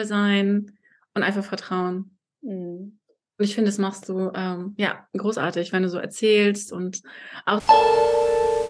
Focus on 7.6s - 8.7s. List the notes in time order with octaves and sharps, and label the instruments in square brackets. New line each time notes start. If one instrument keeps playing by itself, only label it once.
[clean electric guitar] A4 A#4 D5 A5